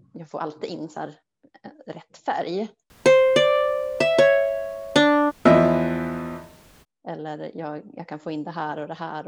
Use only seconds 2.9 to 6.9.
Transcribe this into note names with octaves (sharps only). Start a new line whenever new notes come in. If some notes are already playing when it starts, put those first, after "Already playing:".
C5
D5
E5
C#5
D4
E2 E3 F3 D#5 E5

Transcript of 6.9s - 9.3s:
Eller jag, jag kan få in det här och det här.